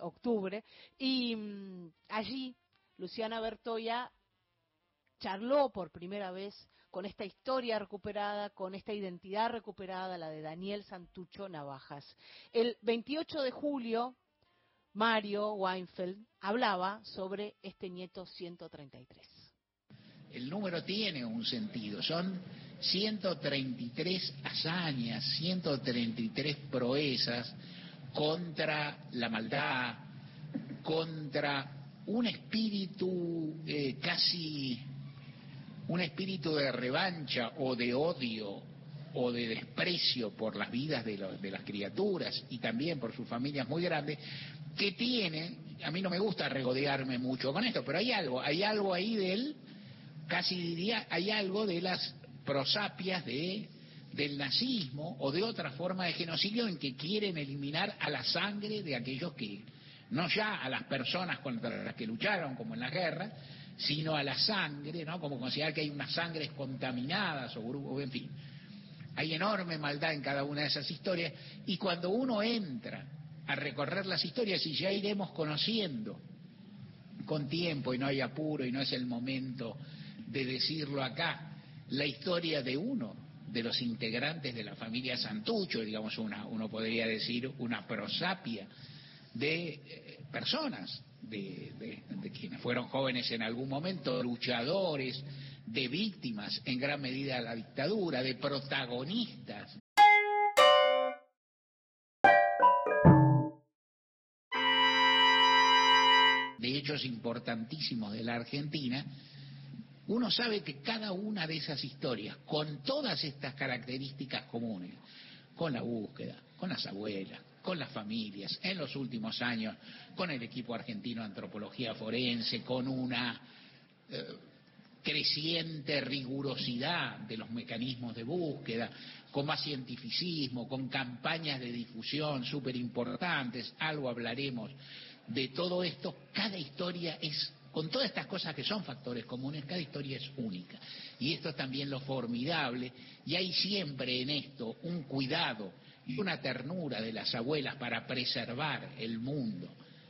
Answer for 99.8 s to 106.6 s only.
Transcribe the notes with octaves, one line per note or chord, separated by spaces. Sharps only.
G#4
C4 D5 F#5
D5 F5 G5
C#5 B5
A4 D5
C3 D#3 E3 D#4
C3 A4 C5 B5